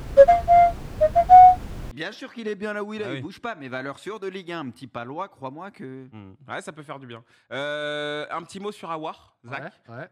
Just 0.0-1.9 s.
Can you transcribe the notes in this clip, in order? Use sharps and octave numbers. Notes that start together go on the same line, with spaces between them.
C#5
F5
F5
D#5
F5
F#5